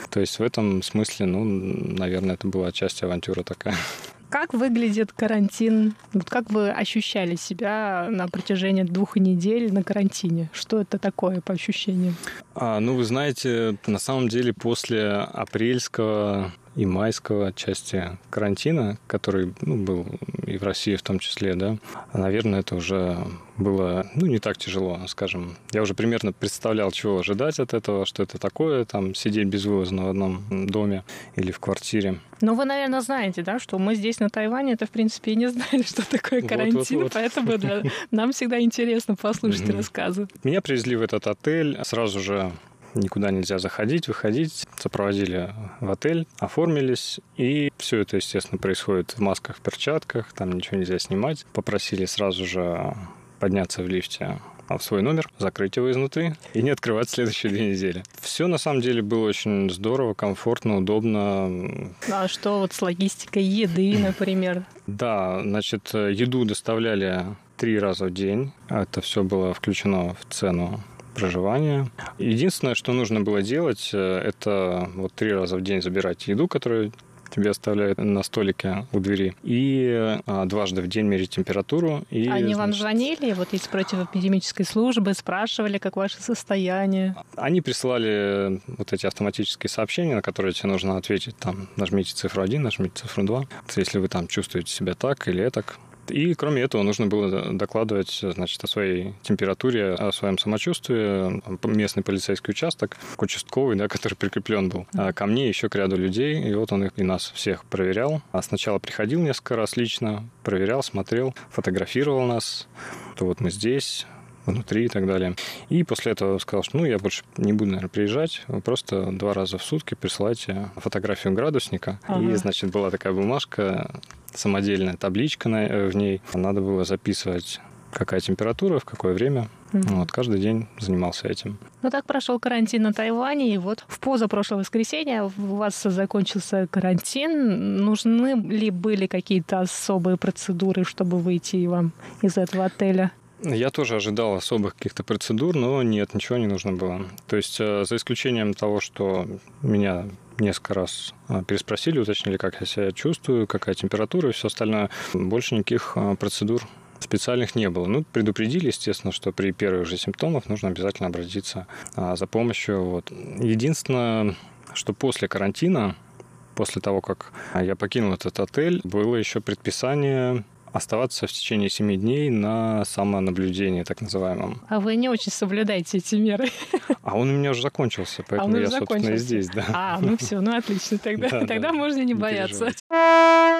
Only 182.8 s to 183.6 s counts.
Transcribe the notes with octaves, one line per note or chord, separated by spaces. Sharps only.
E4